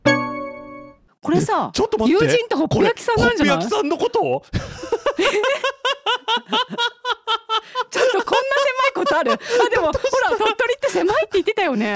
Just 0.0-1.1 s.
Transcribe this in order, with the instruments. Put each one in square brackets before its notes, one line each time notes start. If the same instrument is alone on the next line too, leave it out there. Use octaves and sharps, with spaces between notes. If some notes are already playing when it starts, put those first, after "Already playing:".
[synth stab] B2 D4 C#5 C#6 C#7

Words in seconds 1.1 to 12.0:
これさちょっと待って。友人ってほっぺ焼きさんなんじゃない？ほっぺ焼きさんのこと？をちょっとこんな狭いことある。あでもほら鳥取って狭いって言ってたよね。